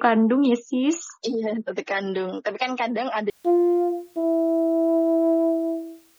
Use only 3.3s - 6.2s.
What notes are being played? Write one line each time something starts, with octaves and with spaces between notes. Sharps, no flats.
F4
E4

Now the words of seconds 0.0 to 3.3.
kandung ya sis. Iya, satu kandung. Tapi kan kadang ada